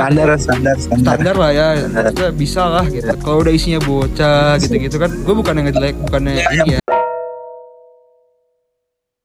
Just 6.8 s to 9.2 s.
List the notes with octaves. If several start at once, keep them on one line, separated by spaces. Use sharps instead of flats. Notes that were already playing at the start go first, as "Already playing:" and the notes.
B4 D#5 E5 A#5